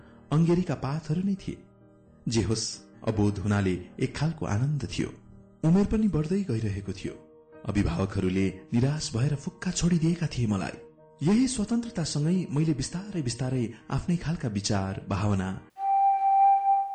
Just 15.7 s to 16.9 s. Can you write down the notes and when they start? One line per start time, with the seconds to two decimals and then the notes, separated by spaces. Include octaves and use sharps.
15.77 G5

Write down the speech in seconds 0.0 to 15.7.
अंगेरीका पातहरू नै थिए। जे होस् अबोध हुनाले एक खालको आनन्द थियो। उमेर पनि बढ्दै गइरहेको थियो। अभिभावकहरूले निराश भएर फुक्का छोडिदिएका थिए मलाई। यही स्वतन्त्रतासँगै मैले बिस्तारै बिस्तारै आफ्नै खालका विचार भावना